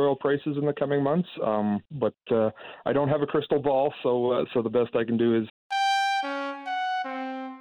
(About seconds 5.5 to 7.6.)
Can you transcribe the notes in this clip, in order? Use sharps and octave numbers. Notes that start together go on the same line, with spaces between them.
G5
C#4
F#5
C4